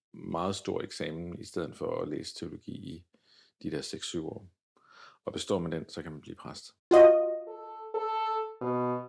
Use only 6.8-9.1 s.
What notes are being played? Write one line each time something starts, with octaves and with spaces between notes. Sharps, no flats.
F4 F#4 D#5
A4
A4
B2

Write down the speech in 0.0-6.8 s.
meget stor eksamen, i stedet for at læse teologi i de der 6-7 år. Og består man den, så kan man blive præst.